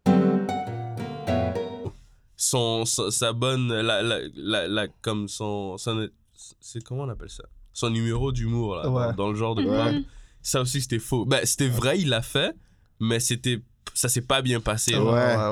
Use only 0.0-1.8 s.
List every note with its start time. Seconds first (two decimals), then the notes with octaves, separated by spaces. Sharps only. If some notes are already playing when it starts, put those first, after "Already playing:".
0.06 D3 F#3 G3 A3 B3 C4
0.49 F#5
0.67 A#2
0.97 D2 A#3
1.27 F2 A2 B3 C#5 E5
1.55 A#4